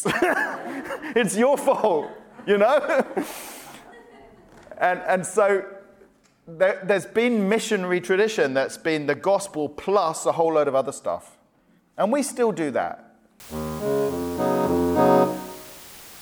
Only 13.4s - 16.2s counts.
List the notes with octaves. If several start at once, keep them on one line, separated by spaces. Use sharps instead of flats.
D#2
C#3 G#3
F2
C#3 F#3 B3 D#4
F2
C#3 F#3 B3 D#4